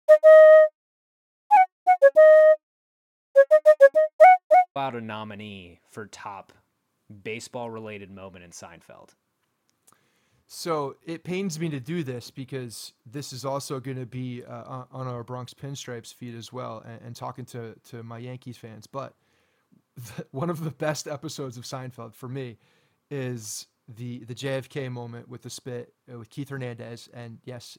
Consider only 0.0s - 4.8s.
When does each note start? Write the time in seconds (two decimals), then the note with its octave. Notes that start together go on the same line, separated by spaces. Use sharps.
0.09 D#5
0.24 D#5
1.51 G#5
1.57 F#5
1.87 F#5
2.02 C#5
2.16 D#5
3.36 C#5
3.51 D#5
3.66 D#5
3.81 C#5
3.95 D#5
4.20 D#5
4.24 F#5
4.51 D#5
4.54 F#5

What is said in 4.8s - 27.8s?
out a nominee for top baseball related moment in Seinfeld? So it pains me to do this because this is also going to be uh, on our Bronx Pinstripes feed as well, and, and talking to to my Yankees fans. But the, one of the best episodes of Seinfeld for me is the the JFK moment with the spit uh, with Keith Hernandez, and yes,